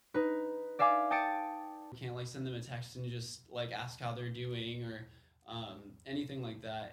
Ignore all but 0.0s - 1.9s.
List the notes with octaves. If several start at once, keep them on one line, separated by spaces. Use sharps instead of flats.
D#4 B4
D5 E5 F5 G#5 D6
G5 A5 D#6 A6 C#7 D7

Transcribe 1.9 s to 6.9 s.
Can't like send them a text and just like ask how they're doing or um, anything like that.